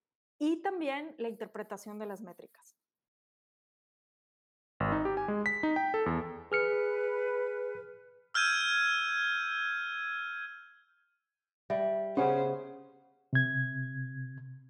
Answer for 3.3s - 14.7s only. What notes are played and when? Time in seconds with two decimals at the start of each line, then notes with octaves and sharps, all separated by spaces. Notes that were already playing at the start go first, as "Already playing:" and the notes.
4.80 G#1
4.92 D#4
5.05 G4
5.17 G#5
5.28 G#3
5.46 B6
5.63 D#4
5.76 G5
5.94 A4
6.06 E2
6.52 G#4 B4 F6 C#7
8.34 E6 F6 G6 G#6 D#7
11.70 G3 E5
12.17 C#3 B3 C#4 G4 C5
13.33 C3 G#6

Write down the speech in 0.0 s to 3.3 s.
Y también la interpretación de las métricas,